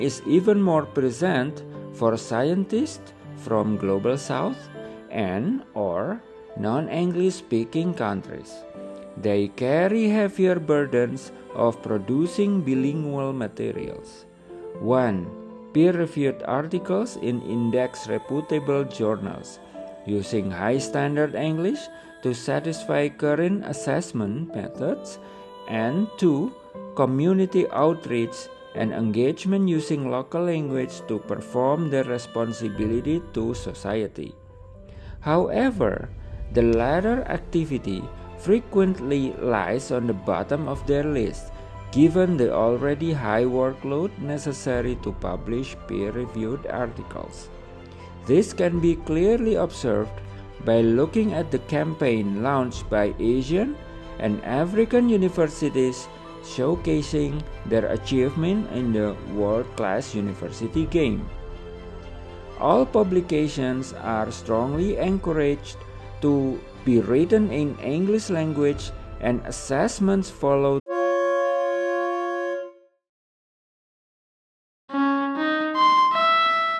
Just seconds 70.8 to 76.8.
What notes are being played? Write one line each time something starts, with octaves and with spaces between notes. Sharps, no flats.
F4 C#5
C#4
D#4
C6
E5